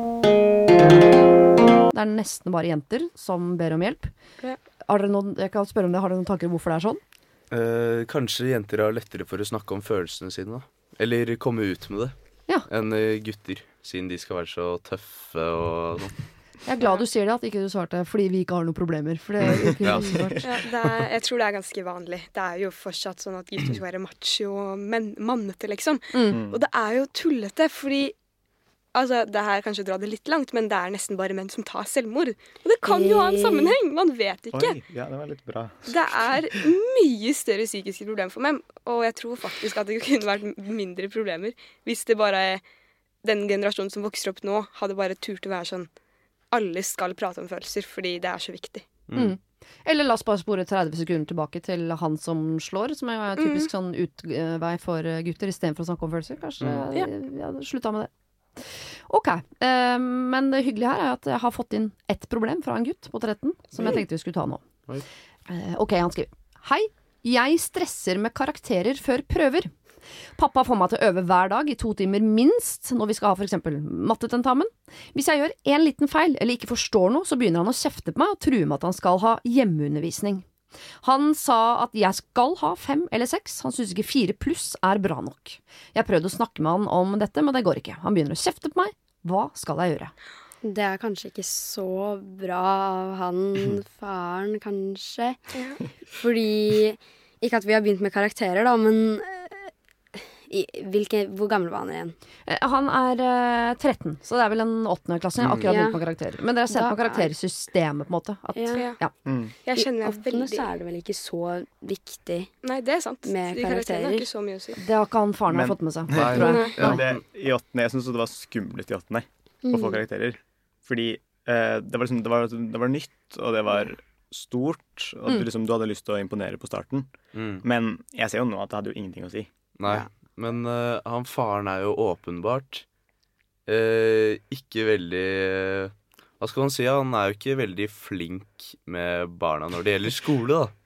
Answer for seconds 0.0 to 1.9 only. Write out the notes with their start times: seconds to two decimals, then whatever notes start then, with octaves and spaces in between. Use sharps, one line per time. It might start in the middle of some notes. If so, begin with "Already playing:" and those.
Already playing: A#3
0.23 G#3
0.68 F3
0.79 D#3
0.90 F3
1.01 G#3
1.12 C4
1.58 A#3
1.68 C4